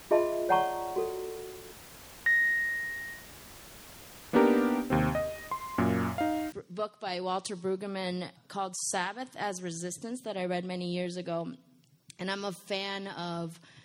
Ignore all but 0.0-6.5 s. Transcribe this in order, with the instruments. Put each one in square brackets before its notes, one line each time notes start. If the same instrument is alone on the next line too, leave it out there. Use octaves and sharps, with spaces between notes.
[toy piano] F4 G#4 D#5 E5 A5 C6
C#5 D5 F#5 A5 A#5 C#6
F#4 A4
[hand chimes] A#6
[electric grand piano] A#3 B3 D4 D#4 G4 A#4
D#2 C3 C4
D#5
C6
F#2 A#2
D#4 F5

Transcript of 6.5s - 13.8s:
book by walter brueggemann called sabbath as resistance that i read many years ago and i'm a fan of